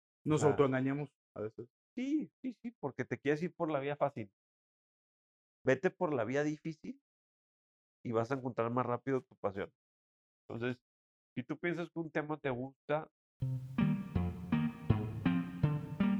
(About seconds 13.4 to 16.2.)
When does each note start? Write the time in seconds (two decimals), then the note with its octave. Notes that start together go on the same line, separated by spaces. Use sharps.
13.42 C3
13.78 D#3 G3 A#3
14.15 F2
14.52 D#3 A#3
14.90 G#2
15.26 F3 C4
15.63 D3
16.00 G3 A#3